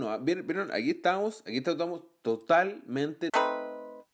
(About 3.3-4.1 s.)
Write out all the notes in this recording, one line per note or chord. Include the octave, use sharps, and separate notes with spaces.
A3 C4 D#4 B4